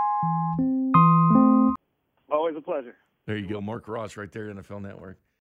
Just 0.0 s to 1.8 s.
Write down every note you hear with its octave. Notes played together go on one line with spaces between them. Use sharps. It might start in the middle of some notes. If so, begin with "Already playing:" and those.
Already playing: G#5 C6
E3
C4
E3 C6 D#6
A3 C4